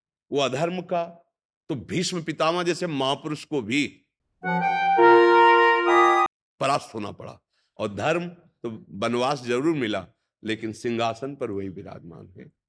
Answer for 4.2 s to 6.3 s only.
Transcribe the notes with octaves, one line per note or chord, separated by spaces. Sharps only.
F#2 F3 F#5
G5
F4 A#4
D#5 G5 G#5 B5 D6 D#6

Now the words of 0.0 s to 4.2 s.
वो अधर्म का तो भीष्म पितामह जैसे महापुरुष को भी